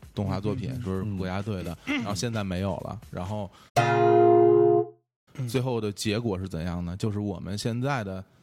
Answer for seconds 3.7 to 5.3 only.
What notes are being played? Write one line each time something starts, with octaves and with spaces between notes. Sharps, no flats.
A#2 C#3 F4 G#4